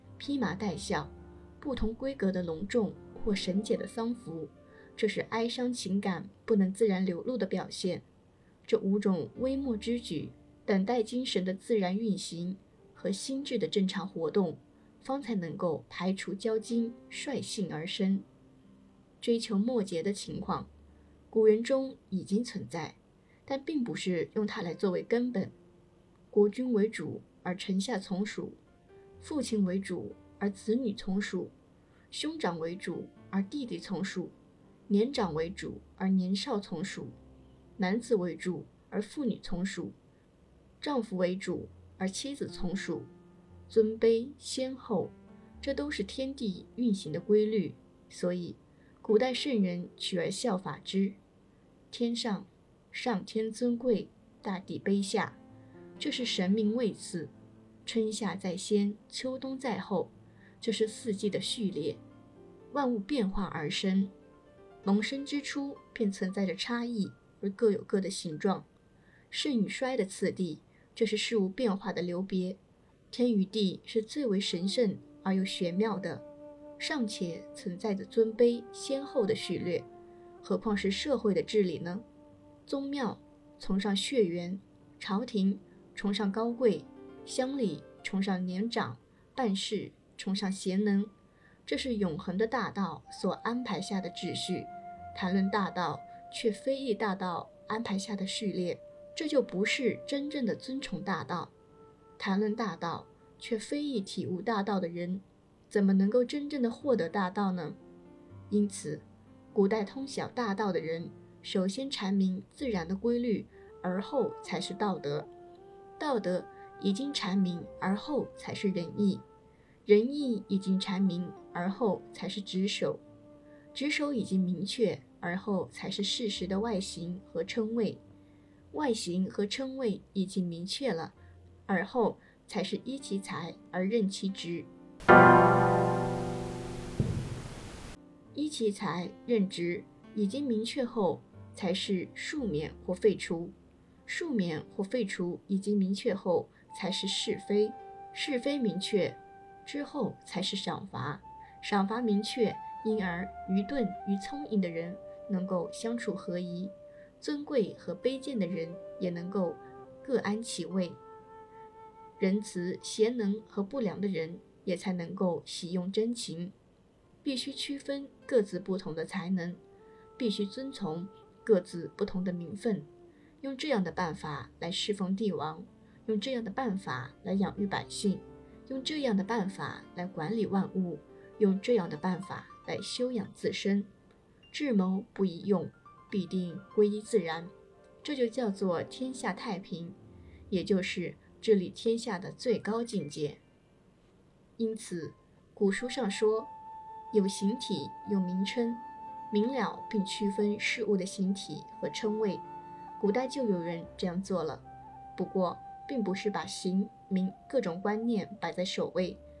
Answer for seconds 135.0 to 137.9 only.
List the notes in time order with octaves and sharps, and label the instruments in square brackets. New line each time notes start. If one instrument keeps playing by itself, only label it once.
[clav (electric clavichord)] B2 F3 G3 F4